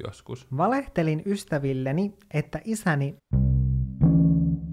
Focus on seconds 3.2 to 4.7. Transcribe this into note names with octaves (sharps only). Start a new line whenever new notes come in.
C2
D2 E3 C#4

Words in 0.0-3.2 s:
joskus. Valehtelin ystävilleni, että isäni